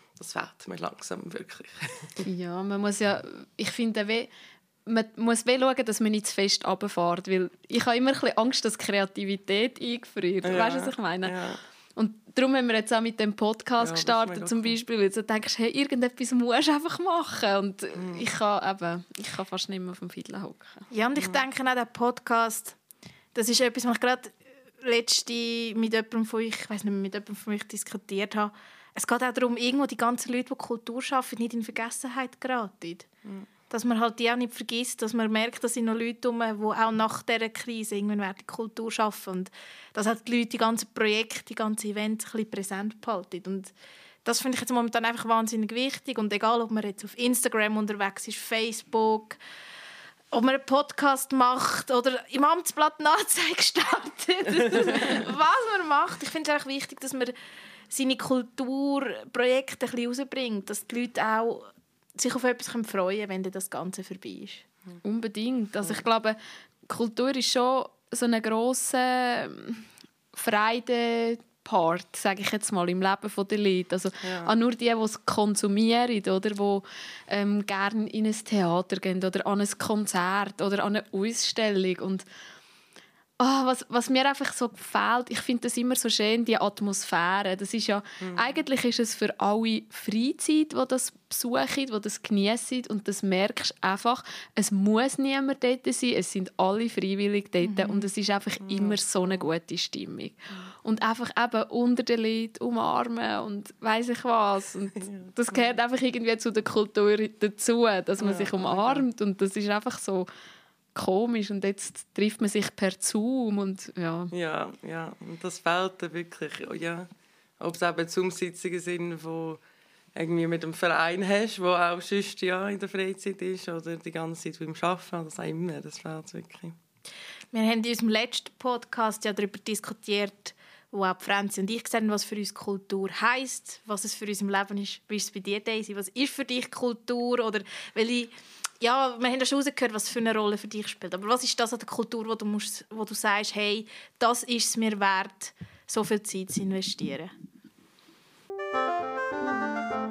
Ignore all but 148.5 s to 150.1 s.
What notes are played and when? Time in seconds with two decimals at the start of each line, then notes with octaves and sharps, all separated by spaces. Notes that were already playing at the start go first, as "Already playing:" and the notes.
Already playing: G4
148.59 D5
148.73 C4 A4
148.87 F4
148.99 C4 A4
149.16 C5
149.31 D4 G4
149.41 C4
149.46 G4
149.51 A3
149.61 D4
149.76 F5
149.90 A3 C4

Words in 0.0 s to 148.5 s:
das fehlt mir langsam wirklich. ja, man muss ja, ich finde, man muss will schauen, dass man nicht zu fest runterfährt, weil ich habe immer ein bisschen Angst, dass Kreativität eingefriert. Ja, weißt du, was ich meine? Ja. Und darum haben wir jetzt auch mit dem Podcast ja, gestartet, zum Beispiel, weil du denkst, hey, irgendetwas musst du einfach machen. Und mhm. ich, kann eben, ich kann fast nicht mehr auf dem hocken. Ja, und ich mhm. denke auch, der Podcast, das ist etwas, was ich gerade letzte mit jemandem von euch, ich weiß nicht mehr, mit jemandem von euch diskutiert habe. Es geht auch darum, irgendwo die ganzen Leute, die Kultur schaffen, nicht in Vergessenheit geraten. Dass man halt die auch nicht vergisst, dass man merkt, dass sind noch Leute herum, die auch nach dieser Krise irgendwann die Kultur schaffen und dass halt die Leute die ganzen Projekte, die ganzen Events ein bisschen präsent behalten und das finde ich jetzt momentan einfach wahnsinnig wichtig und egal, ob man jetzt auf Instagram unterwegs ist, Facebook, ob man einen Podcast macht oder im Amtsblatt eine Anzeige startet, was man macht, ich finde es auch wichtig, dass man seine Kulturprojekte ein bisschen rausbringt, dass die Leute auch sich auf etwas freuen können, wenn das Ganze vorbei ist. Unbedingt. Also ich glaube, Kultur ist schon so eine grosse Freude Part, sage ich jetzt mal, im Leben der Leute. Also ja. auch nur die, die es konsumieren, oder, die ähm, gerne in ein Theater gehen oder an ein Konzert oder an eine Ausstellung und Oh, was, was mir einfach so gefällt, ich finde das immer so schön, die Atmosphäre. Das ist ja, mhm. eigentlich ist es für alle Freizeit, die das besuchen, die das genießen und das merkst einfach, es muss niemand dort sein, es sind alle freiwillig dort mhm. und es ist einfach mhm. immer so eine gute Stimmung. Und einfach eben unter den Leuten umarmen und weiß ich was. Und das gehört einfach irgendwie zu der Kultur dazu, dass man sich umarmt und das ist einfach so komisch und jetzt trifft man sich per Zoom und ja. Ja, ja, und das fehlt da wirklich, ja. Ob es eben Zoom-Sitzungen sind, wo irgendwie mit einem Verein hast, wo auch sonst ja, in der Freizeit ist oder die ganze Zeit beim Arbeiten, das auch immer, das fehlt wirklich. Wir haben in unserem letzten Podcast ja darüber diskutiert, wo auch Franzi und ich gesehen was für uns Kultur heisst, was es für uns im Leben ist. Wie ist es bei dir, Daisy? Was ist für dich Kultur? Oder welche ja, wir haben ja schon rausgehört, was für eine Rolle für dich spielt. Aber was ist das an der Kultur, wo du, musst, wo du sagst, hey, das ist es mir wert, so viel Zeit zu investieren?